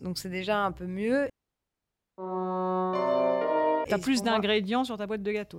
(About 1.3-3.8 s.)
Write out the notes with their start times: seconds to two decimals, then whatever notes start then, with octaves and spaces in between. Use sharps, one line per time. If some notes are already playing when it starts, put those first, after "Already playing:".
2.19 F#3
2.93 C3 D5 C6
3.41 D#4 A#4